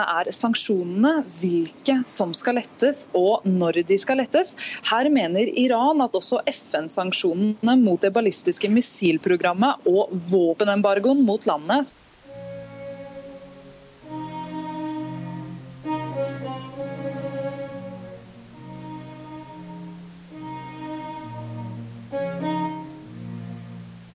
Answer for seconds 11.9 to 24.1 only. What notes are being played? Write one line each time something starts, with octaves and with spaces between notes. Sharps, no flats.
A#2 F3 C#4
C#3 F#3
C3 F3 D#4
C3 F3
C3 D#3 F#3 D#4
C#4
C4
C3 D#3 F#3 C#4
A#2 F#3
C3 D#3 F#3 D#4
C#3 F3
C3 D#3 F#3 D#4
A#2 F#3
C#3 F3 C#4
D#4
A#2 F3